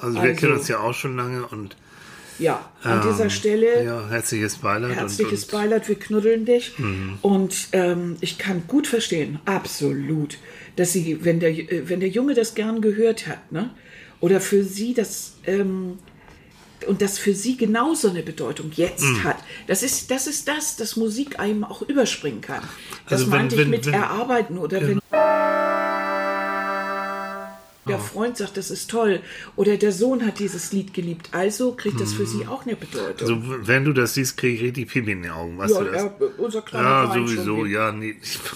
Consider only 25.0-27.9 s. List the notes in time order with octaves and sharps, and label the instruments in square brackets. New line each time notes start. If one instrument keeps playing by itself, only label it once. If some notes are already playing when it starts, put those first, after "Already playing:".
[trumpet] G3 [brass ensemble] D4 E4 [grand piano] D#5 A5 [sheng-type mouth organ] E5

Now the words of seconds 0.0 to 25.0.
Also, wir kennen uns ja auch schon lange und Ja, an ähm, dieser Stelle Ja, herzliches Beileid. Herzliches und, und, Beileid, wir knuddeln dich. Mhm. Und ähm, ich kann gut verstehen, absolut, dass sie, wenn der, äh, wenn der Junge das gern gehört hat, ne? Oder für sie das, ähm, und das für sie genauso eine Bedeutung jetzt Mhm. hat, das ist, das ist das, dass Musik einem auch überspringen kann. Das Also wenn- meinte wenn- ich mit wenn- erarbeiten oder wenn Genau.